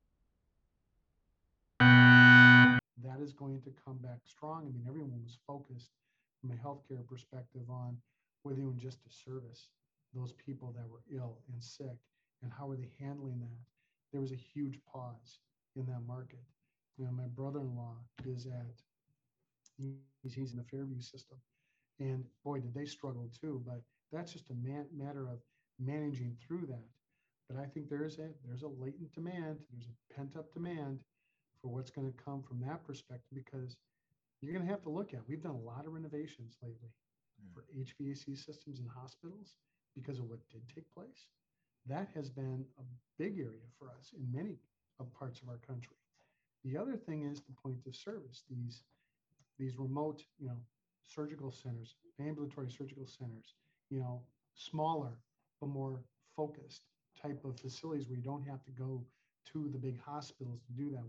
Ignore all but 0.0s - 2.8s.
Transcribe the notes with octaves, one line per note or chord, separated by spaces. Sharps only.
B2 F#5 G5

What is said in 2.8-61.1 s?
that is going to come back strong. I mean, everyone was focused from a healthcare perspective on whether even just to service those people that were ill and sick and how are they handling that. There was a huge pause in that market. You know, my brother-in-law is at he's, he's in the Fairview system, and boy, did they struggle too. But that's just a man, matter of managing through that. But I think there's a there's a latent demand, there's a pent up demand for what's going to come from that perspective because you're going to have to look at. We've done a lot of renovations lately mm. for HVAC systems in hospitals because of what did take place. That has been a big area for us in many of parts of our country. The other thing is the point of service. These these remote, you know, surgical centers, ambulatory surgical centers, you know, smaller but more focused type of facilities where you don't have to go to the big hospitals to do that.